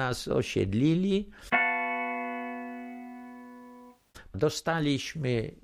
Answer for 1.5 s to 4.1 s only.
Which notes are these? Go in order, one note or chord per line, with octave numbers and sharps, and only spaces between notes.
B3 F#4 F5 F#5 A5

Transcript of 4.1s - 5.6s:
dostaliśmy